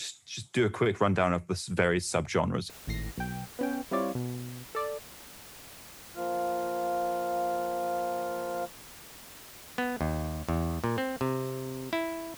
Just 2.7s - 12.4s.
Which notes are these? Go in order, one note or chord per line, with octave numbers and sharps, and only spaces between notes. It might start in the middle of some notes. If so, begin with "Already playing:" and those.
G#1 A2 A#6 C7
B1 G5
B3 C#4 G5
G3 C4 E4 F4 C#5 D5
B2
A4 D5
F3 A#3 F4 F6
B3
D#2
E2
A#2
C4
C3
E4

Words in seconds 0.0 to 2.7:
just, just do a quick rundown of the various subgenres